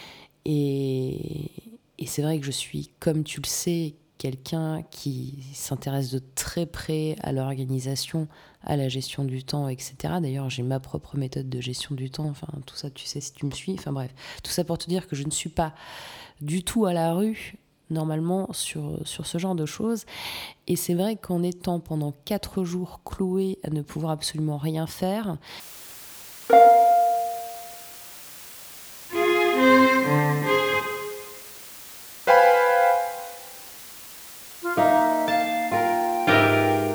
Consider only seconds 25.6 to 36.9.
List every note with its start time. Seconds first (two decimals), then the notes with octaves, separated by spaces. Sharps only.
26.50 A#4 F5
29.11 F4 G#4
29.56 C4 C5
30.03 D3
30.44 G#4 C5
32.27 B4 C5 F5 G5 G#5 B5
34.63 F4
34.77 A#3 D#4 E5
35.28 F5 A5
35.71 F4 A#4 G5
36.27 G#2 F4 G4 A#4 B4 E5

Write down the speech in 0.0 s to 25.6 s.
Et c'est vrai que je suis, comme tu le sais, quelqu'un qui s'intéresse de très près à l'organisation, à la gestion du temps, etc. D'ailleurs, j'ai ma propre méthode de gestion du temps. Enfin, tout ça, tu sais si tu me suis. Enfin bref, tout ça pour te dire que je ne suis pas du tout à la rue normalement sur, sur ce genre de choses. Et c'est vrai qu'en étant pendant quatre jours cloué à ne pouvoir absolument rien faire,